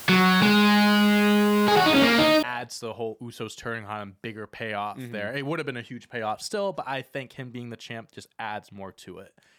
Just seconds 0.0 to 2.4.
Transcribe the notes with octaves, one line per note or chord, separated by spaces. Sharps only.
F#3
G#3
G#4
F#4
D#4
C#4
A#3
D#4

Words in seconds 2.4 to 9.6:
adds to the whole Usos turning on him bigger payoff Mm-hmm. there. It would have been a huge payoff still, but I think him being the champ just adds more to it.